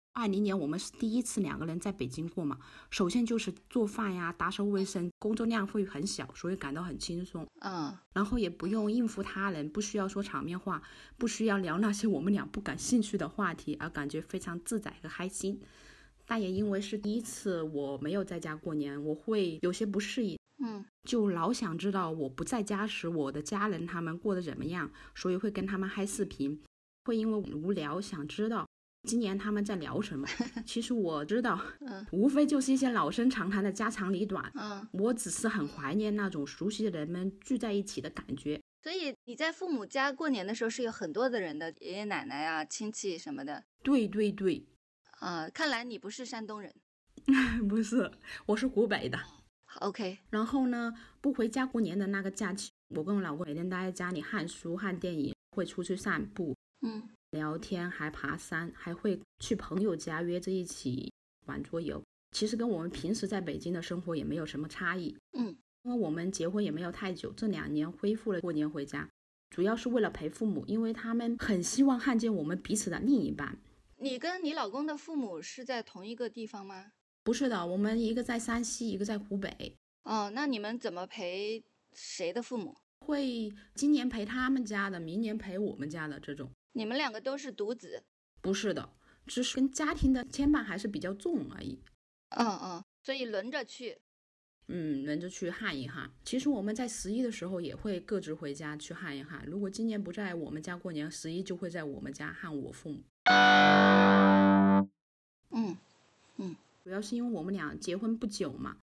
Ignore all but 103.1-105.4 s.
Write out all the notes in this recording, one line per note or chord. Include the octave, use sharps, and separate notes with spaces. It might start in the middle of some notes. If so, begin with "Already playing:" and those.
G2 F#5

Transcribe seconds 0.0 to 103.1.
二零年我们是第一次两个人在北京过嘛，首先就是做饭呀、打扫卫生，工作量会很小，所以感到很轻松。嗯，然后也不用应付他人，不需要说场面话，不需要聊那些我们俩不感兴趣的话题，而感觉非常自在和开心。但也因为是第一次，我没有在家过年，我会有些不适应。嗯，就老想知道我不在家时，我的家人他们过得怎么样，所以会跟他们嗨视频。会因为无聊想知道今年他们在聊什么。其实我知道，嗯，无非就是一些老生常谈的家长里短。嗯，我只是很怀念那种熟悉的人们聚在一起的感觉。所以你在父母家过年的时候是有很多的人的，爷爷奶奶啊、亲戚什么的。对对对，啊、看来你不是山东人。不是，我是湖北的。好 OK，然后呢，不回家过年的那个假期，我跟我老公每天待在家里看书、看电影，会出去散步、嗯聊天，还爬山，还会去朋友家约着一起 玩桌游。其实跟我们平时在北京的生活也没有什么差异。嗯，因为我们结婚也没有太久，这两年恢复了过年回家，主要是为了陪父母，因为他们很希望看见我们彼此的另一半。你跟你老公的父母是在同一个地方吗？不是的，我们一个在山西，一个在湖北。哦，那你们怎么陪谁的父母？会今年陪他们家的，明年陪我们家的这种。你们两个都是独子。不是的，只是跟家庭的牵绊还是比较重而已。嗯嗯，所以轮着去。嗯，轮着去焊一焊。其实我们在十一的时候也会各自回家去焊一焊。如果今年不在我们家过年，十一就会在我们家焊我父母。